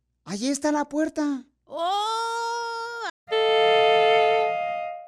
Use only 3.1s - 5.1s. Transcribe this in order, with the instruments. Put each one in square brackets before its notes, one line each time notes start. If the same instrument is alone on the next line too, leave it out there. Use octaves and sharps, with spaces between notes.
[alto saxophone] A4 [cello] D#5 F5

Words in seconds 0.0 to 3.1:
ahí está la puerta. ¡Oh!